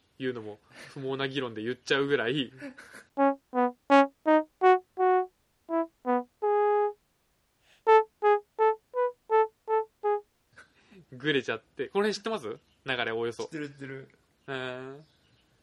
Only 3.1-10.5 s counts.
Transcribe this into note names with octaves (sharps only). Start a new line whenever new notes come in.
C#4
B3
C#4
D#4
F#4
F#4
E4
B3
G#4
A4
G#4
A4
B4
A4
A4
G#4